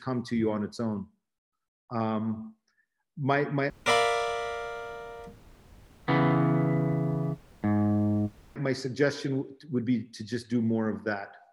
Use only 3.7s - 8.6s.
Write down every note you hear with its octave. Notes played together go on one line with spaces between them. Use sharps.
A#4 D5 E5 F5 B5
C#3 E3 B3
G#2